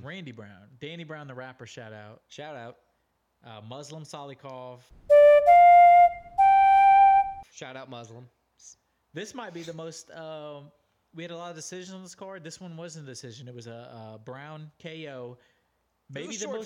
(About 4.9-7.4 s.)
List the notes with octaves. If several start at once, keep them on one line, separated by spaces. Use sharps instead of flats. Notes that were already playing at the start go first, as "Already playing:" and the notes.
D5
F5
G5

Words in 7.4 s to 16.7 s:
Shout out Muslim. This might be the most. Um, we had a lot of decisions on this card. This one wasn't a decision. It was a, a Brown KO. Maybe the most.